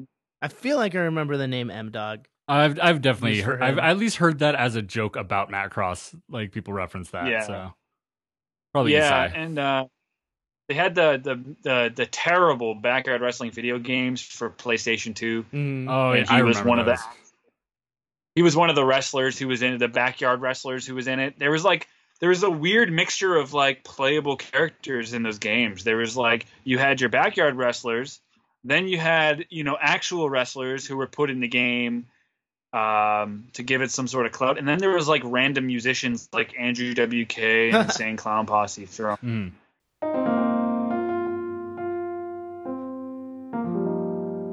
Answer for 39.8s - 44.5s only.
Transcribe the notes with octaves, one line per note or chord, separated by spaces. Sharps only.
D#4
C4
A#3
C4
F4
F4
F4
F4
C4
A#3
F3
G3
D#4